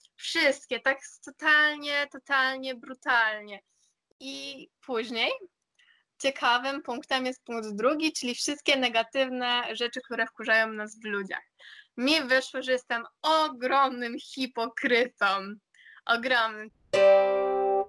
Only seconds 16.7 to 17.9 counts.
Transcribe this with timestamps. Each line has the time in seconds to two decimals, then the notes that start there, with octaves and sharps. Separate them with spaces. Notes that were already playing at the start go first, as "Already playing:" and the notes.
16.93 G3 C4 G4 D5